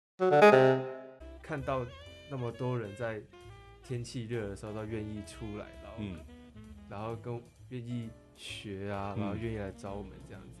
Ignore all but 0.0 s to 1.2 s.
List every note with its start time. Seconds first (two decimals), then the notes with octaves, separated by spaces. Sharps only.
0.21 F#3
0.31 D3
0.42 G#3
0.52 C3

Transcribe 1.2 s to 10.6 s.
看到那么多人在天气热的时候都愿意出来，然后、嗯、然后跟愿意学啊，然后愿意来找我们这样子。